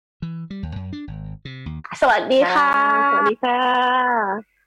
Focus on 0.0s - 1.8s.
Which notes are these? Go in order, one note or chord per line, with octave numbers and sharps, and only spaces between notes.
E3
G3
D#2
F#2
D4
G#1
C3
D#2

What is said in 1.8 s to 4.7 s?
สวัสดีค่ะสวัสดีค่ะ